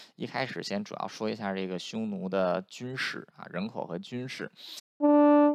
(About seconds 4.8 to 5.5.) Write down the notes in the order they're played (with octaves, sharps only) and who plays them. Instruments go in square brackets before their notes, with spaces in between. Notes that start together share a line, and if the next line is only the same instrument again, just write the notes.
[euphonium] D4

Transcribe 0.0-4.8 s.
一开始先主要说一下这个匈奴的军事啊，人口和军事。